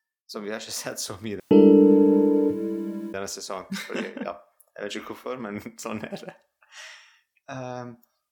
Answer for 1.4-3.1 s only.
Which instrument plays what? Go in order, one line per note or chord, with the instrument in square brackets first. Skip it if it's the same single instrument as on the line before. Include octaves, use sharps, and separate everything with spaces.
[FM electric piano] G3 G#3 E4 [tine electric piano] D4 A4 A#4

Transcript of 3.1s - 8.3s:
denne sesongen. Fordi, ja, jeg vet ikke hvorfor, men sånn er det. Um,